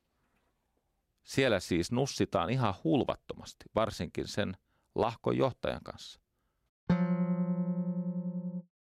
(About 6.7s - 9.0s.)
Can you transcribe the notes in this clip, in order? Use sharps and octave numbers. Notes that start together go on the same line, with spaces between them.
F3 F#3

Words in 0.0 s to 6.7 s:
Siellä siis nussitaan ihan hulvattomasti, varsinkin sen lahkon johtajan kanssa.